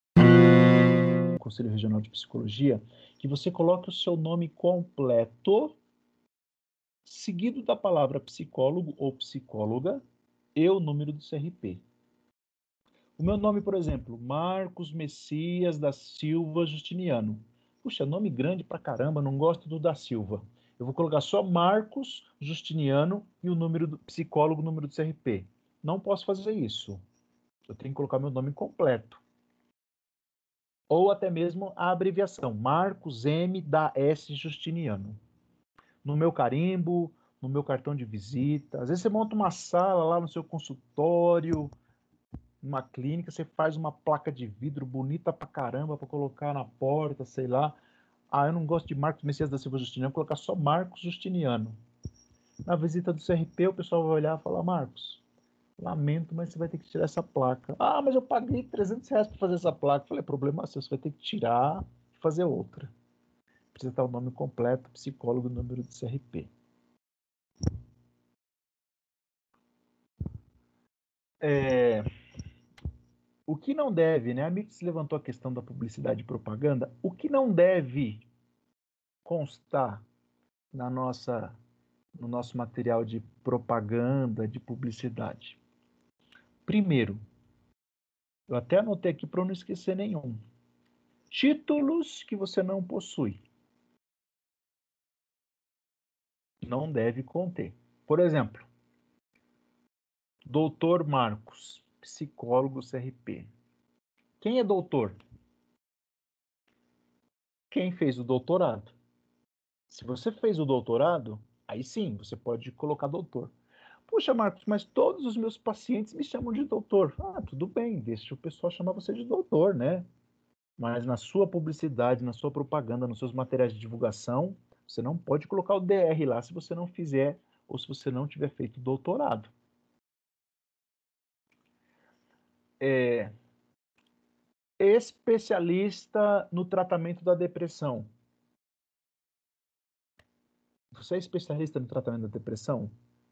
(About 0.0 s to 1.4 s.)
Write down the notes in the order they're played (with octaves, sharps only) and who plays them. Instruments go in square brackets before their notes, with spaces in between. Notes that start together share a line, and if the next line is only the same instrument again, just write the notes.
[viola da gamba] B2 [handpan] F3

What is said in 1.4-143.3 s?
Conselho Regional de Psicologia, que você coloque o seu nome completo, seguido da palavra psicólogo ou psicóloga e o número do CRP. O meu nome, por exemplo, Marcos Messias da Silva Justiniano. Puxa, nome grande pra caramba, não gosto do da Silva. Eu vou colocar só Marcos Justiniano e o número do psicólogo, número do CRP. Não posso fazer isso. Eu tenho que colocar meu nome completo. Ou até mesmo a abreviação, Marcos M da S Justiniano. No meu carimbo, no meu cartão de visita. Às vezes você monta uma sala lá no seu consultório, numa clínica, você faz uma placa de vidro bonita pra caramba para colocar na porta, sei lá. Ah, eu não gosto de Marcos Messias da Silva Justiniano, vou colocar só Marcos Justiniano. Na visita do CRP, o pessoal vai olhar e falar: Marcos, lamento, mas você vai ter que tirar essa placa. Ah, mas eu paguei 300 reais para fazer essa placa. Eu falei: problema seu, você vai ter que tirar e fazer outra. Precisa estar o nome completo, psicólogo, número do CRP. É, o que não deve, né? A Mix levantou a questão da publicidade e propaganda. O que não deve constar na nossa, no nosso material de propaganda, de publicidade? Primeiro, eu até anotei aqui para não esquecer nenhum. Títulos que você não possui. Não deve conter. Por exemplo, Doutor Marcos psicólogo CRP. Quem é doutor? Quem fez o doutorado. Se você fez o doutorado, aí sim, você pode colocar doutor. Puxa, Marcos, mas todos os meus pacientes me chamam de doutor. Ah, tudo bem, deixa o pessoal chamar você de doutor, né? Mas na sua publicidade, na sua propaganda, nos seus materiais de divulgação, você não pode colocar o DR lá se você não fizer ou se você não tiver feito doutorado. É, especialista no tratamento da depressão. Você é especialista no tratamento da depressão?